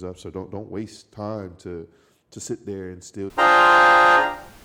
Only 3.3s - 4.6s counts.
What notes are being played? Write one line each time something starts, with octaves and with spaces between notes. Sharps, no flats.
D4 F4 G#4 C5 G5 A#5